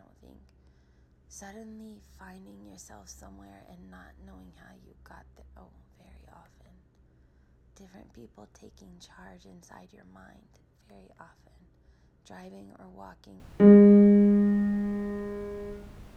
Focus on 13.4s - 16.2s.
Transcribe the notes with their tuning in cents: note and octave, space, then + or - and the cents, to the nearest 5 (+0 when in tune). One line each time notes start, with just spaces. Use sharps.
G#3 -30